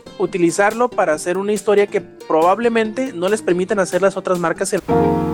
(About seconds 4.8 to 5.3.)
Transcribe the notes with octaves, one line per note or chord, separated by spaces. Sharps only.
F2 D#3 A#3 F4 A#4
G#4
A#4